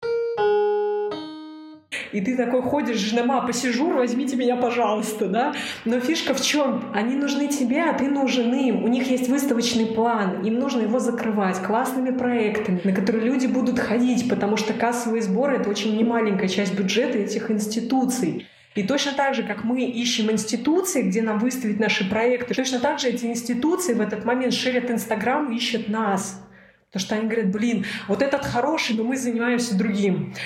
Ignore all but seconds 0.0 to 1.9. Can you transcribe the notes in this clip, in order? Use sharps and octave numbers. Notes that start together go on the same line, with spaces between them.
A#4
G#3
D#4